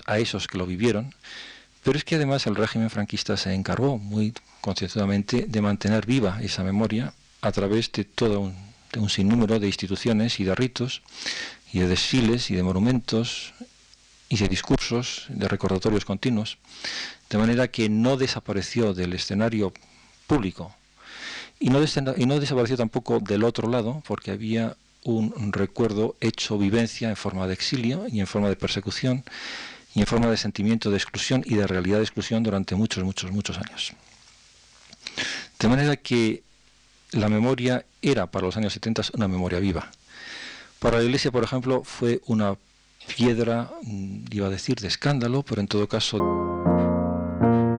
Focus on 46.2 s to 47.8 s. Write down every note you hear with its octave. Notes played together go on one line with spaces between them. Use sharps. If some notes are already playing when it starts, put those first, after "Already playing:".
Already playing: F2 F3 G#3 C6
F2 F3 A#3
A#2 A#3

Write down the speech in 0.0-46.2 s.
a esos que lo vivieron. Pero es que además el régimen franquista se encargó muy concienzudamente de mantener viva esa memoria a través de todo un, de un sinnúmero de instituciones y de ritos y de desfiles y de monumentos y de discursos, de recordatorios continuos, de manera que no desapareció del escenario público y no, desapareció tampoco del otro lado, porque había un recuerdo hecho vivencia en forma de exilio y en forma de persecución y en forma de sentimiento de exclusión y de realidad de exclusión durante muchos, muchos, muchos años. De manera que la memoria era para los años 70 una memoria viva. Para la Iglesia, por ejemplo, fue una piedra, mm, iba a decir, de escándalo, pero en todo caso